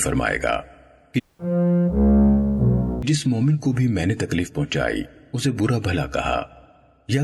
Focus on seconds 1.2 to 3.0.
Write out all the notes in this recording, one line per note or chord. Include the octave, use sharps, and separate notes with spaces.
F3
C#2
B1